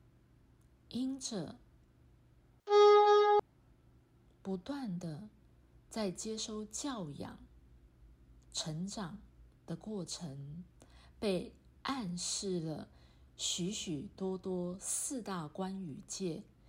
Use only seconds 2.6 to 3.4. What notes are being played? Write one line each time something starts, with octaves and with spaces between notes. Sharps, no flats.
G#4
G#4